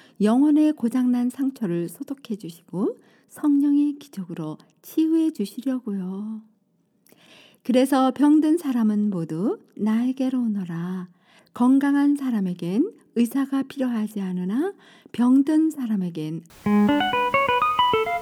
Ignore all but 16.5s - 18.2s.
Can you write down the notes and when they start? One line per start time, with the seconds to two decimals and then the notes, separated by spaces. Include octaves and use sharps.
16.66 G#3
16.89 D4
17.00 F#5
17.13 B4
17.34 C#5
17.49 B4
17.62 D#6
17.79 B5
17.93 A4
18.06 F5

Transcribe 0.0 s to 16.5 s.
영혼의 고장난 상처를 소독해 주시고 성령의 기적으로 치유해 주시려고요. 그래서 병든 사람은 모두 나에게로 오너라. 건강한 사람에겐 의사가 필요하지 않으나 병든 사람에겐